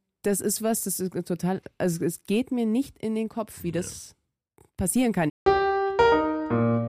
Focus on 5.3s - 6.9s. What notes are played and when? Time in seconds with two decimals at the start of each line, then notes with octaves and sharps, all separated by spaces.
5.46 G4
5.99 A#4
6.12 D#4
6.50 A#2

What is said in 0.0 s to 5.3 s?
das ist was, das ist total, also es geht mir nicht in den Kopf, wie das ja. passieren kann.